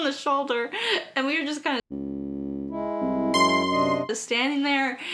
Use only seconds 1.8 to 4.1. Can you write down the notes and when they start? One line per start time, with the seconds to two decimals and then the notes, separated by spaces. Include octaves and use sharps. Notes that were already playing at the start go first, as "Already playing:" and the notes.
1.91 C#2
2.70 G#3 E4
3.01 C2
3.34 F#2 C6
3.71 C3 D4 D#5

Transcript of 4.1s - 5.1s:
of standing there.